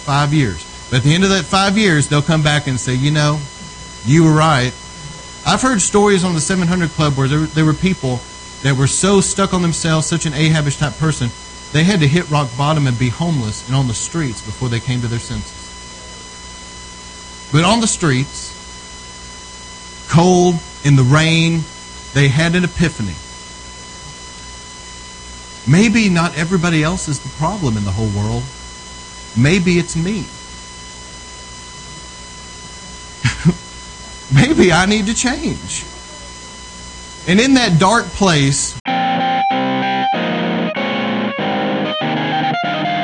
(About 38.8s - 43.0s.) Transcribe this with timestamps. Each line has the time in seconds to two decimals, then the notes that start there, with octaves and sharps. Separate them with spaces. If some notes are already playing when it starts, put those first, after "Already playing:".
38.88 A#2 F3 C4 G5
39.20 G5
39.51 C3 G3 C4
39.82 G5
40.14 G#2 F3 A#3 D#5
40.76 A#2 G#3 C4 C#5
41.38 G#2 D#3 G3 C4
41.85 D#5
42.01 C3 D#3 A#3 G4
42.17 G#4
42.32 G5
42.43 G5
42.54 F5
42.64 G2 D#3 F5
42.74 D#5
42.85 F5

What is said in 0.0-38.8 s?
five years. But at the end of that five years, they'll come back and say, You know, you were right. I've heard stories on the 700 Club where there, there were people that were so stuck on themselves, such an Ahabish type person, they had to hit rock bottom and be homeless and on the streets before they came to their senses. But on the streets, cold, in the rain, they had an epiphany. Maybe not everybody else is the problem in the whole world. Maybe it's me. Maybe I need to change. And in that dark place,